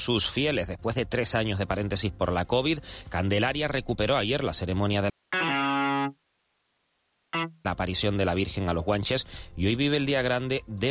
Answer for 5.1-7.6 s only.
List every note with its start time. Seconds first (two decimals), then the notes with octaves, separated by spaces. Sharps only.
5.33 F#3
5.41 E3
5.48 C#3
7.34 E3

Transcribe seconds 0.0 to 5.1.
sus fieles. Después de tres años de paréntesis por la COVID, Candelaria recuperó ayer la ceremonia de